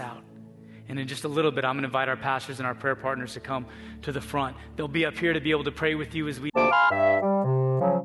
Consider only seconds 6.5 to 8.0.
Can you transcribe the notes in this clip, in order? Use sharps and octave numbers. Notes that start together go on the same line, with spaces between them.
D2 C3 F3 A#3 A5 D6
F5 G#5 B5 C6 F6
G2 E5
G3
C3
C#3 F3 F#3